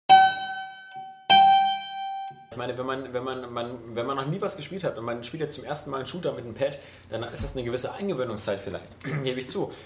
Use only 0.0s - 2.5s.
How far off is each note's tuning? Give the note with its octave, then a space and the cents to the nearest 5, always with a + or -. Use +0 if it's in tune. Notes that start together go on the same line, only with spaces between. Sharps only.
G5 -45
G5 -10